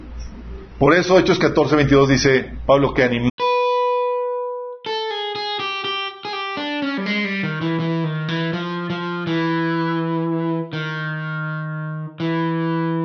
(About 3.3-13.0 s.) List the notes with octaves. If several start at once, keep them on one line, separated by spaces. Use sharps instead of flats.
B4
A4
G#4
G#4
G4
G4
G#4
G4
D4
C#4
G3
G#3
G3
D#3
E3
E3
D#3
E3
F3
F3
E3
D#3
E3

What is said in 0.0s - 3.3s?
Por eso Hechos 14, 22 dice Pablo que